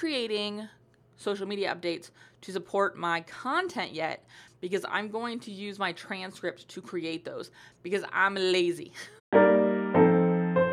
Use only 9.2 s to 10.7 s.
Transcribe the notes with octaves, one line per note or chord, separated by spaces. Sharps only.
G3 A#3 D#4 A#4 D5
F3 C4 D#4 A4
C5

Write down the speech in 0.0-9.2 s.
creating social media updates to support my content yet because I'm going to use my transcript to create those because I'm lazy.